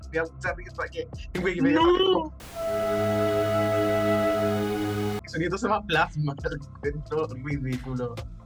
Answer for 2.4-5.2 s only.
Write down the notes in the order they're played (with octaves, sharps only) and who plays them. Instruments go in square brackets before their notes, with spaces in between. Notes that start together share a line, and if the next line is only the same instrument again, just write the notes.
[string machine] G#2 G#4 F#5 [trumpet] E5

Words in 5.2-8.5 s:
su nieto se llama plasma. Encuentro ridículo.